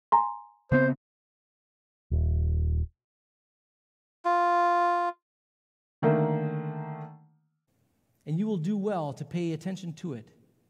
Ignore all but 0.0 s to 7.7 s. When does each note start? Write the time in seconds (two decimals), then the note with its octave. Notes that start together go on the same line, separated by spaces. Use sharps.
0.12 G#5 A#5 C6
0.72 C#3 B3 C4 C5
2.11 D#1
4.25 F4
6.02 D3 D#3 A3 A#3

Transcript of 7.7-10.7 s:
and you will do well to pay attention to it.